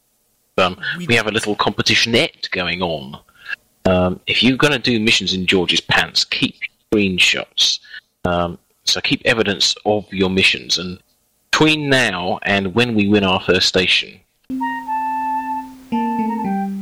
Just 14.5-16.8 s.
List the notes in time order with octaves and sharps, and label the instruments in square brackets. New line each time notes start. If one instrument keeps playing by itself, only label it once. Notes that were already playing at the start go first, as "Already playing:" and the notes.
Already playing: [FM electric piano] C4
[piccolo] A#5
A5
[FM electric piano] A#3 [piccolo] A5
[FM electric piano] A3
[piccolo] A#5
A5
[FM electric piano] G3 [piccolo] G5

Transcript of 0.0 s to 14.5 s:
Um, we have a little competitionette going on. Um, if you're going to do missions in George's pants, keep screenshots. Um, so keep evidence of your missions, and between now and when we win our first station,